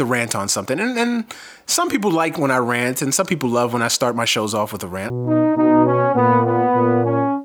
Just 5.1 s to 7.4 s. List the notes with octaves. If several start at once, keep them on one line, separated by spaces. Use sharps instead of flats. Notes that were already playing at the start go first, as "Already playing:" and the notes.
Already playing: B2
D#4
B2 D#4
C#4
A#2 B3
B3
A#2
C#4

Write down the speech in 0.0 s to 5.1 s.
to rant on something. And, and some people like when I rant, and some people love when I start my shows off with a rant.